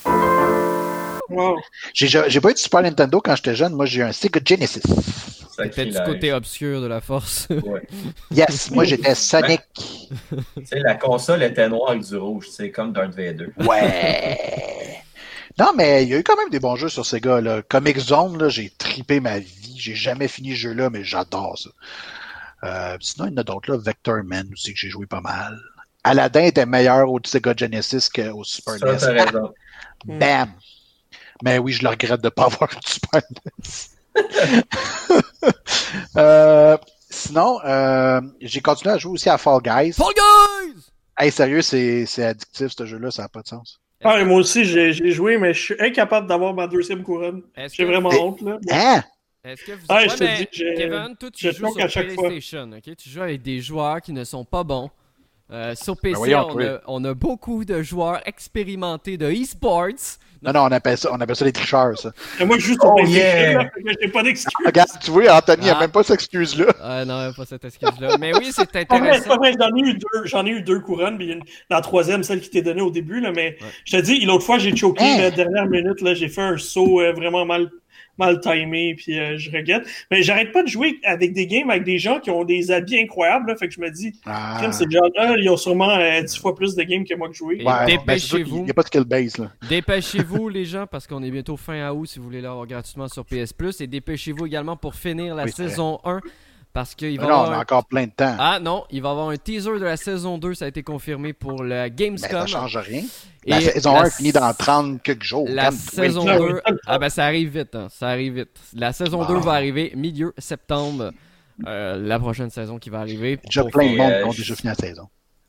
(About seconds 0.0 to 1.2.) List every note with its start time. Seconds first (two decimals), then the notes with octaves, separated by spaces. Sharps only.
0.05 F3 A3 D4 B4 B5
0.22 C5 C6
0.38 F3 A3 D4